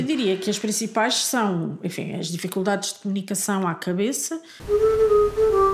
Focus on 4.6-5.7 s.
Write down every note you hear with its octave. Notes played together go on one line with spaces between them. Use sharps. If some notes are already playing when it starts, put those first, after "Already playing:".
G#4
A4
A4
G#4
A4
G4